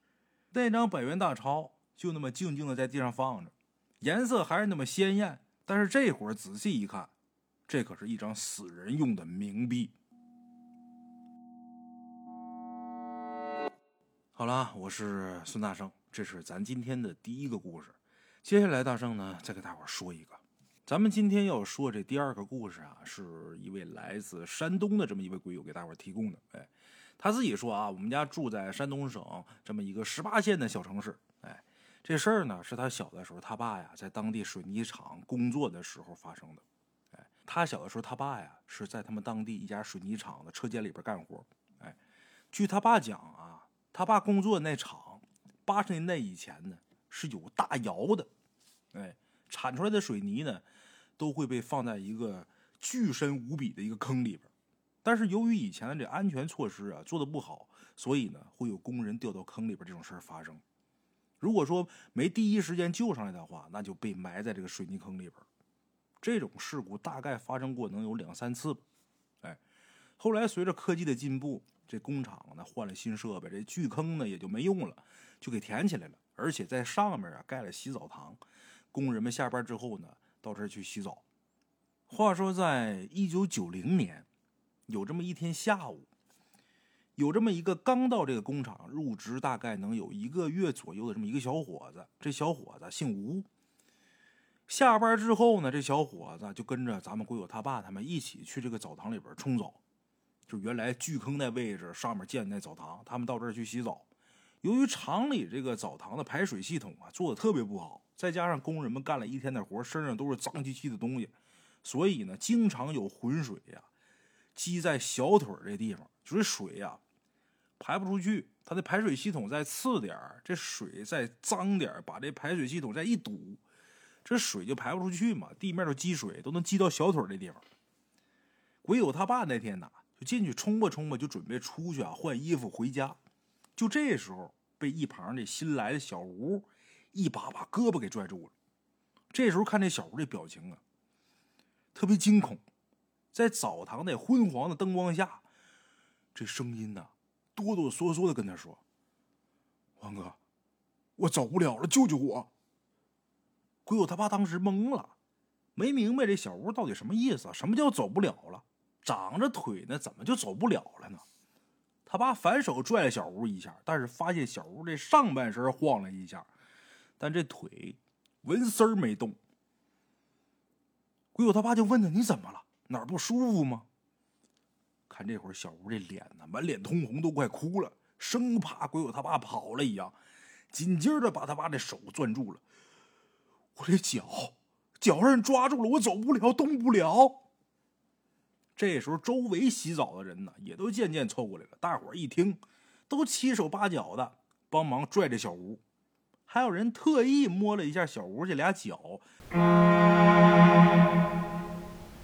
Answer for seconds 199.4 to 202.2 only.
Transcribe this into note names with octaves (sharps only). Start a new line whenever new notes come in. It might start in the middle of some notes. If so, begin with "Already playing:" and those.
F3 G#3